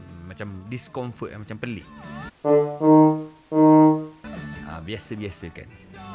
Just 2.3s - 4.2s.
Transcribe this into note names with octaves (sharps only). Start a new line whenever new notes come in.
D3
D#3
D#3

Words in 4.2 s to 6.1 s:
Ha, biasa-biasa kan.